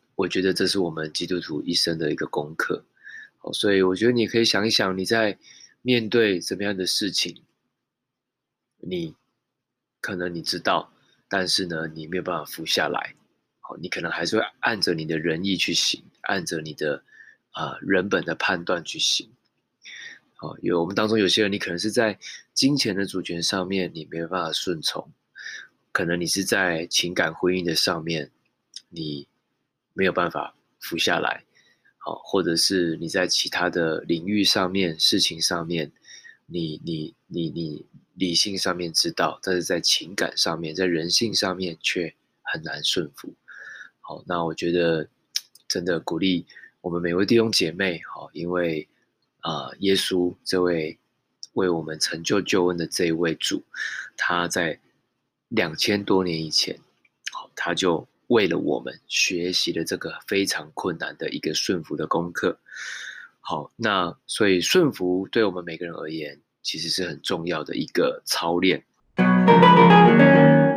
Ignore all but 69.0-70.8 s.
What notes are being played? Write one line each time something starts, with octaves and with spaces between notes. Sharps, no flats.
B2 F#3 B3
C#3 F3 G#3 A#4
B4
C#3 F3 G#3 A#4
G#4
D#3 F#3 A#3
C#4
D#3 F#3 A#3